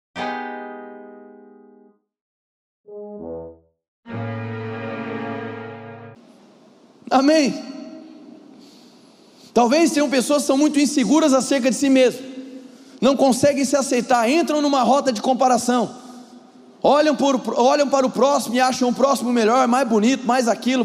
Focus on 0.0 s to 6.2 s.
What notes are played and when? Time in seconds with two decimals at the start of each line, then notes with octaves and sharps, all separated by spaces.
0.16 G#3 B3 D#4 G4
2.86 G#3
3.19 E2
4.06 A2 C#3 A#3